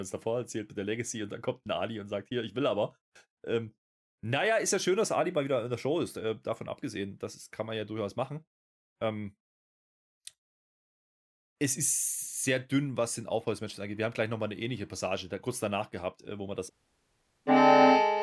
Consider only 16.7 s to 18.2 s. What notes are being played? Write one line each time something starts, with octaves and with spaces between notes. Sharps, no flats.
D3 G#3 C4 A4